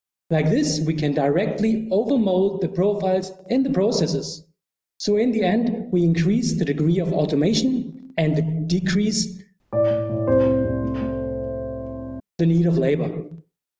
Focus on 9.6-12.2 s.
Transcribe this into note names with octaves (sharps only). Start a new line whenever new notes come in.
A2 D5
A2
A2
C2 C5
C2
C2
A3
A3